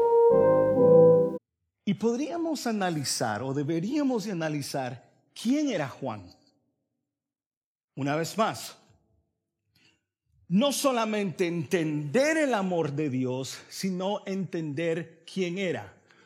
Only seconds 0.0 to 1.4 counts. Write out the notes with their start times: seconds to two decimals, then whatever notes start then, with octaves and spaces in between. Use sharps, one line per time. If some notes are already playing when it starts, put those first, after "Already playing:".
Already playing: A#4
0.30 G#1 G#2 D#3 G3 C4 C5
0.75 A2 E3 G3 C4 B4